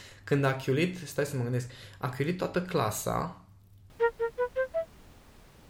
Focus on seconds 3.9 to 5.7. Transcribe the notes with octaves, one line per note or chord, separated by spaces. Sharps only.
A#4
A#4
B4
C5
E5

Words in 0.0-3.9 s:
când a chiulit, stai să mă gândesc, a chiulit toată clasa,